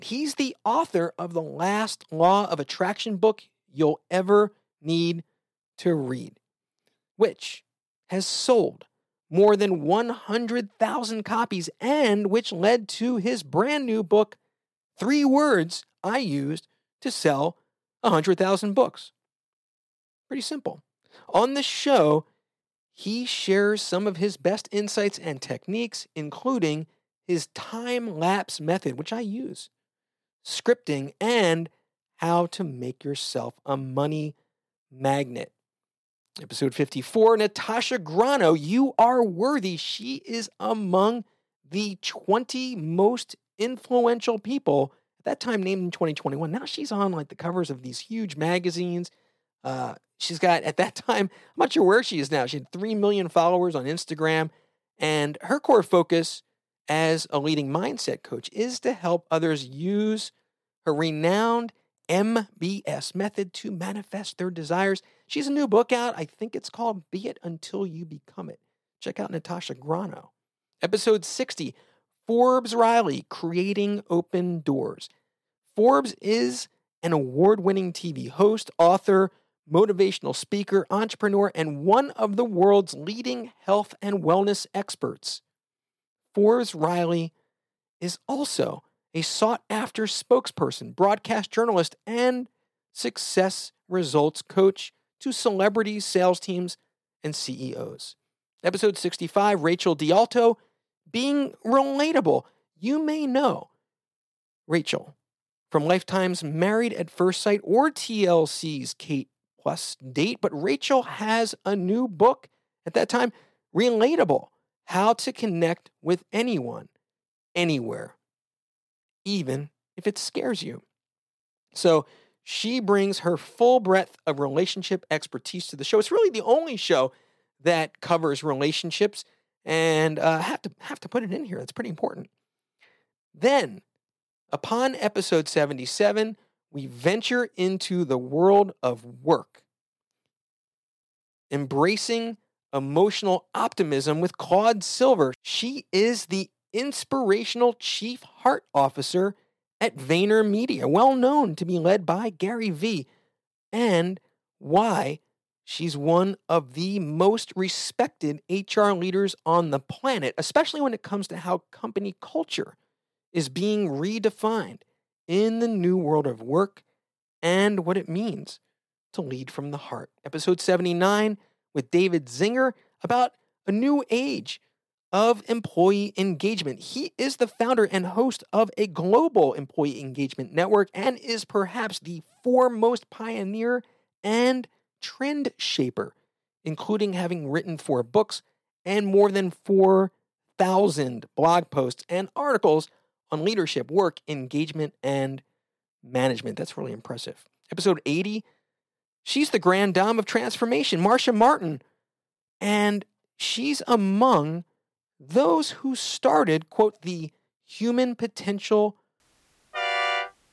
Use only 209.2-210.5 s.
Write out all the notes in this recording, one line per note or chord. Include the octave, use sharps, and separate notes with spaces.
F#4 G4 B4 D5 F5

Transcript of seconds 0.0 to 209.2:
He's the author of the last Law of Attraction book you'll ever need to read, which has sold more than 100,000 copies and which led to his brand new book, Three Words I Used to Sell 100,000 Books. Pretty simple. On the show, he shares some of his best insights and techniques, including his time lapse method, which I use, scripting, and how to make yourself a money magnet. Episode 54 Natasha Graziano, You Are Worthy. She is among the 20 most influential people at that time named in 2021. Now she's on like the covers of these huge magazines. Uh, she's got, at that time, I'm not sure where she is now. She had 3 million followers on Instagram. And her core focus as a leading mindset coach is to help others use her renowned MBS method to manifest their desires. She's a new book out. I think it's called Be It Until You Become It. Check out Natasha Graziano. Episode 60 Forbes Riley Creating Open Doors. Forbes is an award winning TV host, author, motivational speaker, entrepreneur, and one of the world's leading health and wellness experts. Forbes Riley is also a sought after spokesperson, broadcast journalist, and success results coach to celebrities, sales teams, and CEOs. Episode 65 Rachel DeAlto, being relatable. You may know Rachel from Lifetime's Married at First Sight or TLC's Kate Plus Date, but Rachel has a new book at that time, Relatable How to Connect with Anyone, Anywhere even if it scares you. So she brings her full breadth of relationship expertise to the show. It's really the only show that covers relationships, and uh, have to have to put it in here. That's pretty important. Then, upon episode seventy-seven, we venture into the world of work, embracing emotional optimism with Claude Silver. She is the inspirational chief heart officer at VaynerMedia, well known to be led by Gary Vee, and why she's one of the most respected HR leaders on the planet, especially when it comes to how company culture is being redefined in the new world of work and what it means to lead from the heart. Episode 79 with David Zinger about a new age of employee engagement. He is the founder and host of a global employee engagement network and is perhaps the foremost pioneer and trend shaper, including having written four books and more than 4,000 blog posts and articles on leadership, work, engagement, and management. That's really impressive. Episode 80, she's the grand dame of transformation, Marcia Martin, and she's among those who started, quote, the human potential